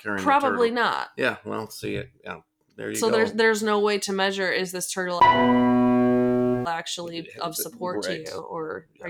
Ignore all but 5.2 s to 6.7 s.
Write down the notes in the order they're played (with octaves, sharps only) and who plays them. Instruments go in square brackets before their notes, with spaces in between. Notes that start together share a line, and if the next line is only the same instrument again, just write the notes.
[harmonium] B2 [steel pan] B5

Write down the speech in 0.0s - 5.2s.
carrying? probably the turtle? not Yeah. Well, see it. Yeah. There you so go. there's there's no way to measure is this turtle